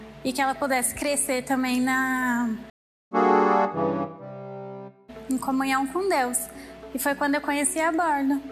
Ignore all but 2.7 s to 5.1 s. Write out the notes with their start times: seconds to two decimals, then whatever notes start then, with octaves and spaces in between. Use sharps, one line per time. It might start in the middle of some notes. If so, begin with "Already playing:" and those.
3.14 G3 A#3 D4 F#4 G#4 A4
3.73 G2 C#3 E3
4.20 C3 G3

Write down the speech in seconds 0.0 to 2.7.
e que ela pudesse crescer também na,